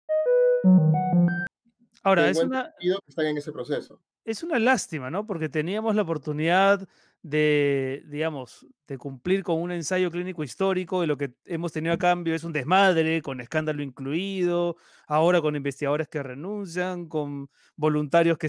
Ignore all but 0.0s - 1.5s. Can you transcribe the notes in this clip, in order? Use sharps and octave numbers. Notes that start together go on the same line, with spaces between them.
D#5
B4
F#3
D#3
F#5
F3
G6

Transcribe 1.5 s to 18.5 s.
Ahora, es una... que están en ese proceso. Es una lástima, ¿no? Porque teníamos la oportunidad de, digamos, de cumplir con un ensayo clínico histórico y lo que hemos tenido a cambio es un desmadre, con escándalo incluido, ahora con investigadores que renuncian, con voluntarios que